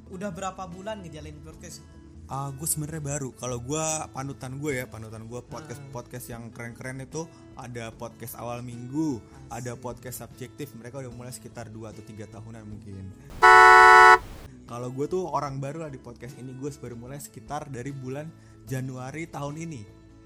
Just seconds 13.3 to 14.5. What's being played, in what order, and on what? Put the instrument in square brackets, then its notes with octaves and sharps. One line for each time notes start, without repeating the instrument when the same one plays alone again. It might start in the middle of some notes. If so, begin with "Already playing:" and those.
[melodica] F#4 A4 B5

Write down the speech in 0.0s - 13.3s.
udah berapa bulan ngejalanin podcast? Ah, gue sebenarnya baru. Kalau gue panutan gue ya, panutan gue podcast podcast yang keren-keren itu ada podcast awal minggu, ada podcast subjektif. Mereka udah mulai sekitar 2 atau tiga tahunan mungkin.